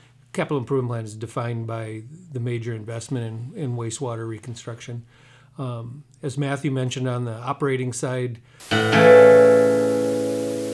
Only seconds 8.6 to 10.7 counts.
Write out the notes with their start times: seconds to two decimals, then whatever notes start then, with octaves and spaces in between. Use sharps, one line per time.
8.71 A2 F#5
8.92 C#3 E3 A3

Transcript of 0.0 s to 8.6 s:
capital improvement plan is defined by the major investment in, in wastewater reconstruction. Um, as Matthew mentioned on the operating side,